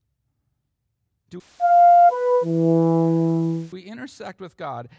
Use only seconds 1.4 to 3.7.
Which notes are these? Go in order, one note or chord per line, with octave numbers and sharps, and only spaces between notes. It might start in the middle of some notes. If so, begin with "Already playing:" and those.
F5
B4
E3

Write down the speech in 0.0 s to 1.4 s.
Do